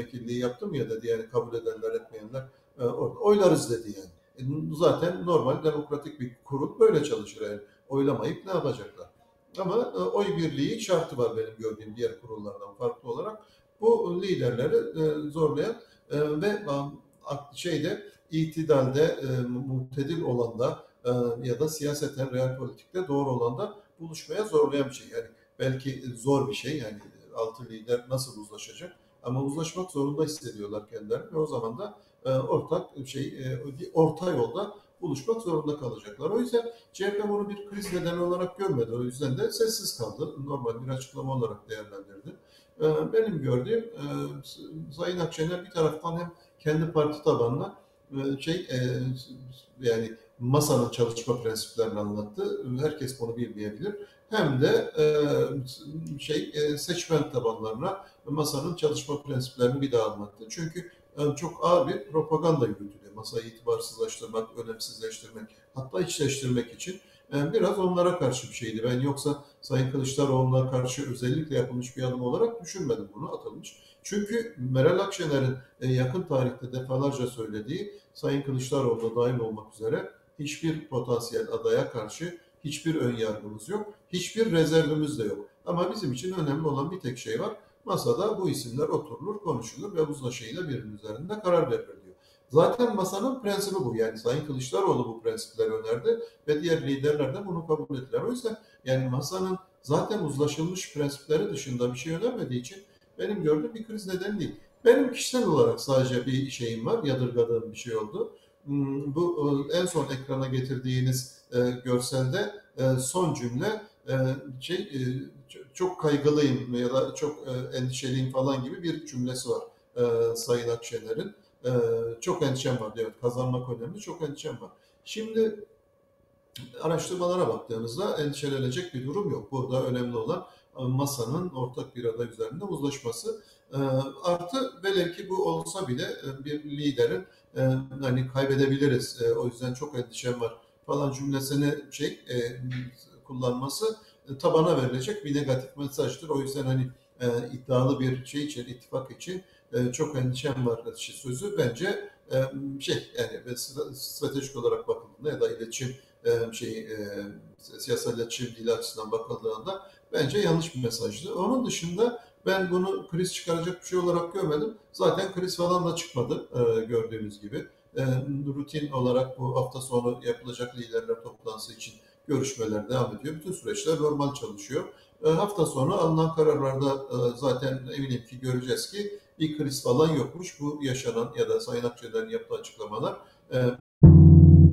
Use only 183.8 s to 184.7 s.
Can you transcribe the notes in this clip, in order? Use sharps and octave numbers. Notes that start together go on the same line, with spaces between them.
F2 D3 E3 F#3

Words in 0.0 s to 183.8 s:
vekilliği yaptım ya dedi yani kabul edenler etmeyenler e, orada oylarız dedi yani. Zaten normal demokratik bir kurul böyle çalışır yani. Oylamayıp ne yapacaklar? Ama oy birliği şartı var benim gördüğüm diğer kurullardan farklı olarak. Bu liderleri zorlayan ve şeyde itidalde, e, olanda e, ya da siyaseten real politikte doğru olanda buluşmaya zorlayan bir şey. Yani belki zor bir şey yani altı lider nasıl uzlaşacak ama uzlaşmak zorunda hissediyorlar kendilerini ve o zaman da e, ortak şey e, orta yolda buluşmak zorunda kalacaklar. O yüzden CHP bunu bir kriz nedeni olarak görmedi. O yüzden de sessiz kaldı. Normal bir açıklama olarak değerlendirdi. E, benim gördüğüm e, Sayın Akşener bir taraftan hem kendi parti tabanına şey e, yani masanın çalışma prensiplerini anlattı. Herkes bunu bilmeyebilir. Hem de e, şey seçmen tabanlarına masanın çalışma prensiplerini bir daha anlattı. Çünkü çok ağır bir propaganda yürütülüyor. Masayı itibarsızlaştırmak, önemsizleştirmek, hatta içleştirmek için biraz onlara karşı bir şeydi. Ben yoksa Sayın Kılıçdaroğlu'na karşı özellikle yapılmış bir adım olarak düşünmedim bunu atılmış. Çünkü Meral Akşener'in e, yakın tarihte defalarca söylediği Sayın Kılıçdaroğlu dahil olmak üzere hiçbir potansiyel adaya karşı hiçbir ön yargımız yok, hiçbir rezervimiz de yok. Ama bizim için önemli olan bir tek şey var. Masada bu isimler oturulur, konuşulur ve uzlaşıyla birinin üzerinde karar verilir. Zaten masanın prensibi bu. Yani Sayın Kılıçdaroğlu bu prensipleri önerdi ve diğer liderler de bunu kabul ettiler. O yüzden yani masanın zaten uzlaşılmış prensipleri dışında bir şey önermediği için benim gördüğüm bir kriz nedeni değil. Benim kişisel olarak sadece bir şeyim var, yadırgadığım bir şey oldu. Hmm, bu e, en son ekrana getirdiğiniz e, görselde e, son cümle şey çok kaygılıyım ya da çok endişeliyim falan gibi bir cümlesi var Sayın Akşener'in. Çok endişem var diyor. Kazanmak önemli. Çok endişem var. Şimdi araştırmalara baktığımızda endişelenecek bir durum yok. Burada önemli olan masanın ortak bir aday üzerinde uzlaşması. Ee, artı velev ki bu olsa bile e, bir liderin e, hani kaybedebiliriz e, o yüzden çok endişem var falan cümlesini şey kullanması tabana verilecek bir negatif mesajdır. O yüzden hani iddialı bir şey için, ittifak için çok endişem var sözü bence şey yani stratejik olarak bakıldığında ya da iletişim şey siyasal iletişim dili açısından bakıldığında bence yanlış bir mesajdı. Onun dışında ben bunu kriz çıkaracak bir şey olarak görmedim. Zaten kriz falan da çıkmadı e, gördüğünüz gibi. E, rutin olarak bu hafta sonu yapılacak liderler toplantısı için görüşmeler devam ediyor. Bütün süreçler normal çalışıyor. E, hafta sonu alınan kararlarda e, zaten eminim ki göreceğiz ki bir kriz falan yokmuş. Bu yaşanan ya da Sayın Akçeler'in yaptığı açıklamalar e,